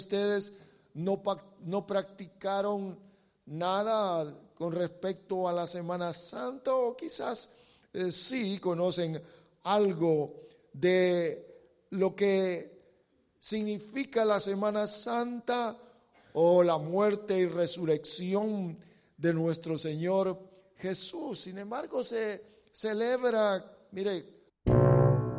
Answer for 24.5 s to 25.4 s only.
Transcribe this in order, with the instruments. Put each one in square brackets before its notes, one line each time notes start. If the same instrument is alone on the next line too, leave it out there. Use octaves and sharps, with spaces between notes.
[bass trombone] B1 [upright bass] A#2 C#3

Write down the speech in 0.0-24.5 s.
ustedes no, no practicaron nada con respecto a la Semana Santa o quizás eh, sí conocen algo de lo que significa la Semana Santa o la muerte y resurrección de nuestro Señor Jesús. Sin embargo, se celebra, mire,